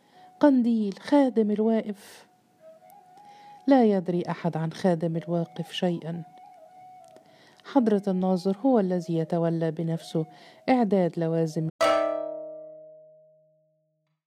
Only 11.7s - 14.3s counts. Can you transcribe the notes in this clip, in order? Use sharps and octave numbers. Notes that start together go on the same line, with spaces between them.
D#3 D5 E5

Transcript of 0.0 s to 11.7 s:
قنديل خادم الواقف. لا يدري أحد عن خادم الواقف شيئا. حضرة الناظر هو الذي يتولى بنفسه إعداد لوازم